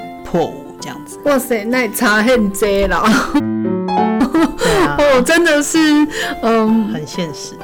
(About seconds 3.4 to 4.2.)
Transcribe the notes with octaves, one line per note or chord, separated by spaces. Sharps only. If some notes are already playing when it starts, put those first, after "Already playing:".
Already playing: A2
F#3
G#5
A3 F#5